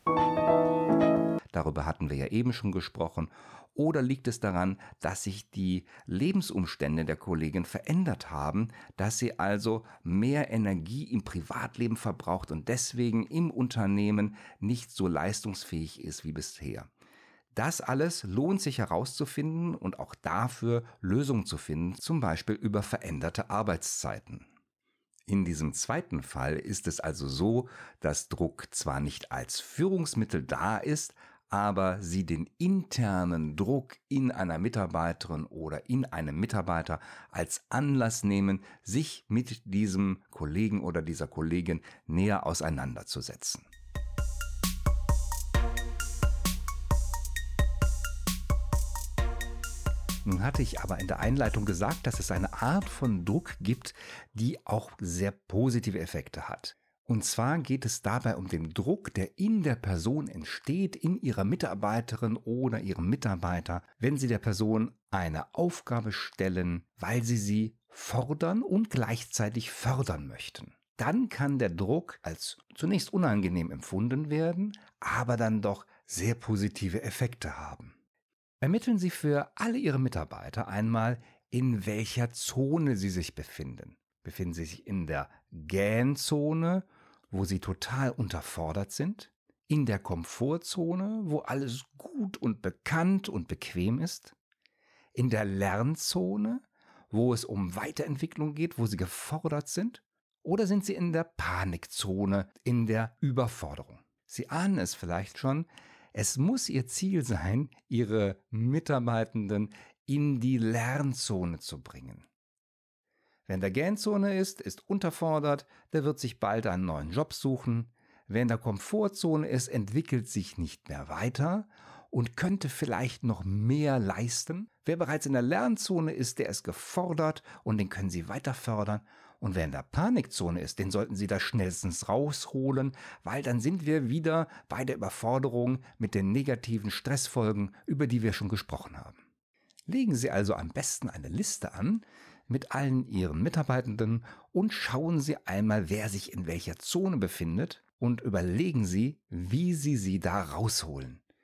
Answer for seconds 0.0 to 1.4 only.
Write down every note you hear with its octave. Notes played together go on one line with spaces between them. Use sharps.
E3 B3 D#4 C#6
A5
D#5
E3 B3 D#4 E5
E3 A3 C#4 E4
D#5
D#5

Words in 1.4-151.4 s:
Darüber hatten wir ja eben schon gesprochen. Oder liegt es daran, dass sich die Lebensumstände der Kollegin verändert haben, dass sie also mehr Energie im Privatleben verbraucht und deswegen im Unternehmen nicht so leistungsfähig ist wie bisher? Das alles lohnt sich herauszufinden und auch dafür Lösungen zu finden, zum Beispiel über veränderte Arbeitszeiten. In diesem zweiten Fall ist es also so, dass Druck zwar nicht als Führungsmittel da ist, aber sie den internen Druck in einer Mitarbeiterin oder in einem Mitarbeiter als Anlass nehmen, sich mit diesem Kollegen oder dieser Kollegin näher auseinanderzusetzen. Nun hatte ich aber in der Einleitung gesagt, dass es eine Art von Druck gibt, die auch sehr positive Effekte hat. Und zwar geht es dabei um den Druck, der in der Person entsteht, in ihrer Mitarbeiterin oder ihrem Mitarbeiter, wenn sie der Person eine Aufgabe stellen, weil sie sie fordern und gleichzeitig fördern möchten. Dann kann der Druck als zunächst unangenehm empfunden werden, aber dann doch sehr positive Effekte haben. Ermitteln Sie für alle Ihre Mitarbeiter einmal, in welcher Zone sie sich befinden. Befinden sie sich in der Gähnzone wo sie total unterfordert sind, in der Komfortzone, wo alles gut und bekannt und bequem ist, in der Lernzone, wo es um Weiterentwicklung geht, wo sie gefordert sind, oder sind sie in der Panikzone, in der Überforderung? Sie ahnen es vielleicht schon, es muss ihr Ziel sein, ihre Mitarbeitenden in die Lernzone zu bringen. Wer in der Gähnzone ist, ist unterfordert, der wird sich bald einen neuen Job suchen. Wer in der Komfortzone ist, entwickelt sich nicht mehr weiter und könnte vielleicht noch mehr leisten. Wer bereits in der Lernzone ist, der ist gefordert und den können Sie weiter fördern. Und wer in der Panikzone ist, den sollten Sie da schnellstens rausholen, weil dann sind wir wieder bei der Überforderung mit den negativen Stressfolgen, über die wir schon gesprochen haben. Legen Sie also am besten eine Liste an, mit allen Ihren Mitarbeitenden und schauen Sie einmal, wer sich in welcher Zone befindet und überlegen Sie, wie Sie sie da rausholen.